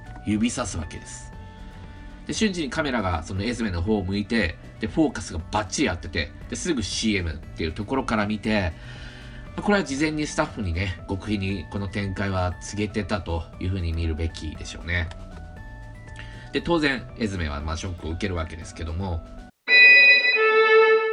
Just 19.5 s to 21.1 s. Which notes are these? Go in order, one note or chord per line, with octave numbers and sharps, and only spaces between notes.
B6 D#7
A4